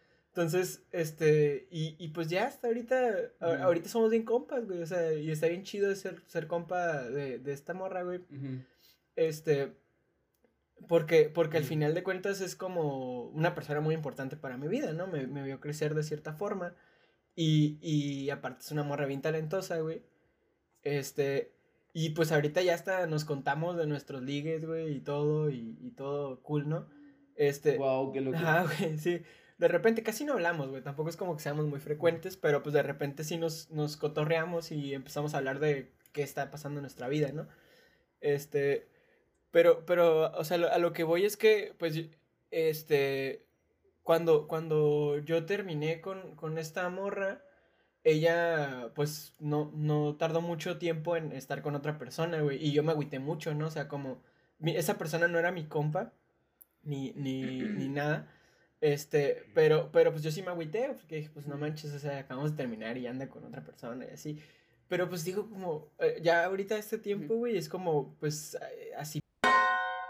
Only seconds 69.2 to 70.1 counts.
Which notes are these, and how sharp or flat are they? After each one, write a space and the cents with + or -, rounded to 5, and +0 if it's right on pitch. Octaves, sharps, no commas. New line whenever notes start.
C5 +0 F#5 +0 A#5 +0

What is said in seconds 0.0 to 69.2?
Entonces, este, y, y pues ya hasta ahorita, ahorita somos bien compas, güey, o sea, y está bien chido ser, ser compa de, de esta morra, güey. Este, porque, porque al final de cuentas es como una persona muy importante para mi vida, ¿no? Me, me vio crecer de cierta forma. Y, y aparte es una morra bien talentosa, güey. Este, y pues ahorita ya hasta nos contamos de nuestros ligues, güey, y todo, y, y todo cool, ¿no? Este. Wow, qué loco. Ajá, güey, sí. De repente casi no hablamos, güey. Tampoco es como que seamos muy frecuentes, pero pues de repente sí nos, nos cotorreamos y empezamos a hablar de qué está pasando en nuestra vida, ¿no? Este. Pero, pero, o sea, lo- a lo que voy es que, pues, este. Cuando, cuando yo terminé con, con esta morra, ella, pues, no, no tardó mucho tiempo en estar con otra persona, güey. Y yo me agüité mucho, ¿no? O sea, como. mi- esa persona no era mi compa, ni, ni, ni nada. Este, pero, pero pues yo sí me agüité, porque dije, pues no manches, o sea, acabamos de terminar y anda con otra persona y así. Pero pues digo como, eh, ya ahorita este tiempo, güey, es como, pues eh, así